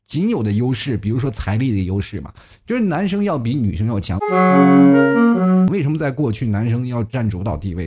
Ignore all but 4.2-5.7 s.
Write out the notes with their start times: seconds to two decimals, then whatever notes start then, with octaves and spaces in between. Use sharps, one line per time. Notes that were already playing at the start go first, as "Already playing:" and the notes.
Already playing: G#4
4.30 F#3
4.50 C#3
4.72 C#4
4.93 A#4
5.13 A#3
5.34 F#3